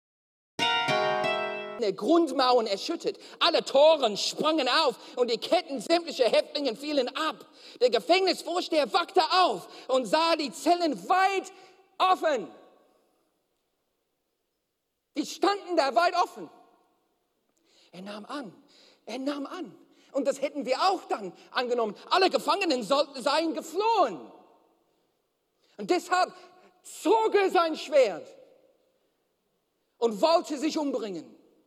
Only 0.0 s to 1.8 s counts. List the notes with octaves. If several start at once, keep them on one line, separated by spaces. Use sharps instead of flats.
A#4 B4 F5 F#5
G#3 F#4 G5
E5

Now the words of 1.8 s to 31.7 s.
die Grundmauern erschüttert. Alle Toren sprangen auf und die Ketten sämtlicher Häftlinge fielen ab. Der Gefängnisvorsteher wachte auf und sah die Zellen weit offen. Die standen da weit offen. Er nahm an, er nahm an. Und das hätten wir auch dann angenommen. Alle Gefangenen seien geflohen. Und deshalb zog er sein Schwert und wollte sich umbringen,